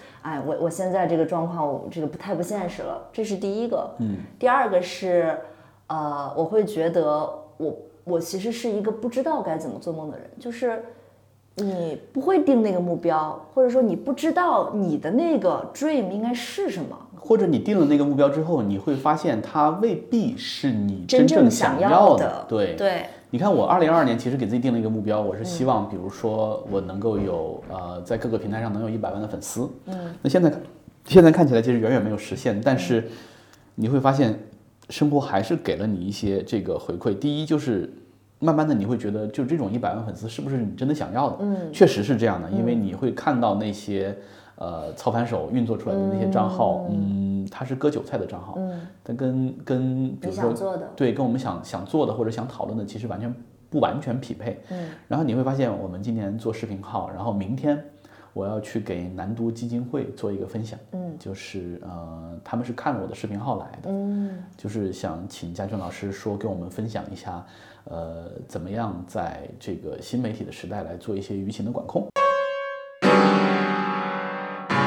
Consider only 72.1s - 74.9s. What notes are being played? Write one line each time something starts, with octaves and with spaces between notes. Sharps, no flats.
C5 C#5
D3 D#3 F#3 G3 B3 C#4
G2 A#2 C#3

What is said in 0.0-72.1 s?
哎，我我现在这个状况，我这个不太不现实了，这是第一个。嗯，第二个是，呃，我会觉得我我其实是一个不知道该怎么做梦的人，就是 你不会定那个目标，或者说你不知道你的那个 dream 应该是什么。或者你定了那个目标之后，你会发现它未必是你真正正想要要的对对，你看，我二零二二年其实给自己定了一个目标，我是希望，比如说我能够有呃，在各个平台上能有一百万的粉丝。嗯，那现在现在看起来其实远远没有实现，但是你会发现，生活还是给了你一些这个回馈。第一就是。慢慢的，你会觉得，就这种一百万粉丝是不是你真的想要的？嗯，确实是这样的，因为你会看到那些，呃，操盘手运作出来的那些账号，嗯，他是割韭菜的账号，嗯，他跟跟比如说对，跟我们想想做的或者想讨论的其实完全不完全匹配。嗯，然后你会发现，我们今年做视频号，然后明天我要去给南都基金会做一个分享。嗯，就是呃，他们是看了我的视频号来的。嗯，就是想请嘉俊老师说跟我们分享一下，呃，怎么样在这个新媒体的时代来做一些舆情的管控。